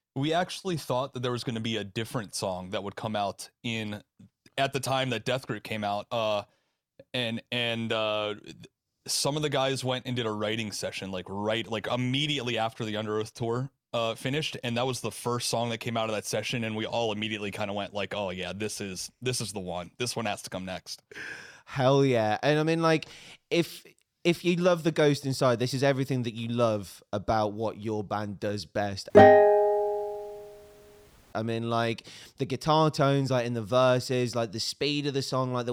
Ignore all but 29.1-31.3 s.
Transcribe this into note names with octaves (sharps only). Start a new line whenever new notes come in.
G#4 D#5 G5